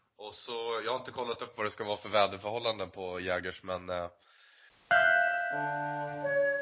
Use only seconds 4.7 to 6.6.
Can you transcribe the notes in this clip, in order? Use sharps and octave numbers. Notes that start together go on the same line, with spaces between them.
E5 F5 F#6 G6
D3
C#5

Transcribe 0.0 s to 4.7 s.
Och så, jag har inte kollat upp vad det ska vara för väderförhållanden på Jägers men eh,